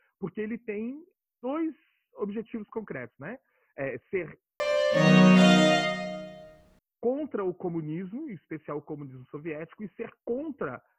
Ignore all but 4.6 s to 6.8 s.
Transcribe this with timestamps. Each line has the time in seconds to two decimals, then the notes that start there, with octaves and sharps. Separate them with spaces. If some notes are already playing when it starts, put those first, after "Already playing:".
Already playing: C5 D5
4.94 D#3 F#3 B3 D#4 C#5 D#5
5.35 D#5 F5